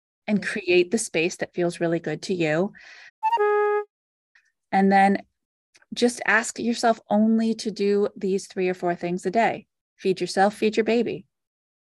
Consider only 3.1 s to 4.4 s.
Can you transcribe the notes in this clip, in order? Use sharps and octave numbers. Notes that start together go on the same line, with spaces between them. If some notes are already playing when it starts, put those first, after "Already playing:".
A5
A#5
G#4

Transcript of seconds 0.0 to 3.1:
and create the space that feels really good to you.